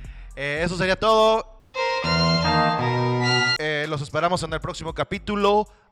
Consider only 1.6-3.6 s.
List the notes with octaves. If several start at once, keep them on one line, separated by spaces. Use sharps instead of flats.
A#4 C5
E2 C6 F6
D#3 A#3 D#4 A5
B2 A#4
F6 B6